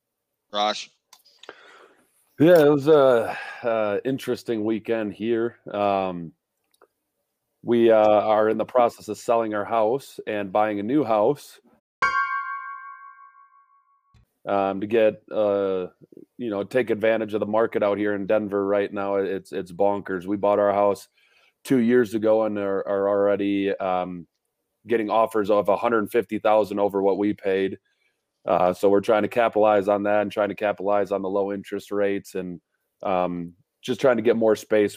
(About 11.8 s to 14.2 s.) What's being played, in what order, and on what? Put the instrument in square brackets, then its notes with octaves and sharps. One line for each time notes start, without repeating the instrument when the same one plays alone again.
[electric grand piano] C6 C#6 F6 G6 C#7